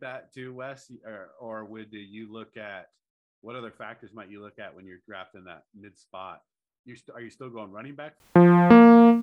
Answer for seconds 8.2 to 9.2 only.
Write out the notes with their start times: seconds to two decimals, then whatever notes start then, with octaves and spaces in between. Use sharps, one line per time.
8.35 F3
8.70 A#3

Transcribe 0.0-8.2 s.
that too, Wes? Or, or would you look at what other factors might you look at when you're drafting that mid spot? You st- are you still going running back